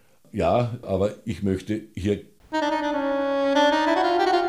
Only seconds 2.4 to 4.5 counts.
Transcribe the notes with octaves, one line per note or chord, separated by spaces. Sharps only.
D#4
D4
D#4
D4
C#4
D4
D#4
E4
F#4
F4
G4
F#4
F4